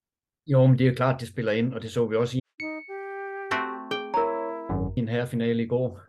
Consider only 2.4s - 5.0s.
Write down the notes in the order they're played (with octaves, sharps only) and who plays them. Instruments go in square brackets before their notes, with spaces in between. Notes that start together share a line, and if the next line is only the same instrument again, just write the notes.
[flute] D#4 [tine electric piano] C#7
[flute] G4
[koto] A3 C4 F#4
[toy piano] G#4 [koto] G5
[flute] E4 [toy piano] A#4 A#5 [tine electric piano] C#5
[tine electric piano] G#1 F#2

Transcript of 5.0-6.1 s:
en herrefinale i går.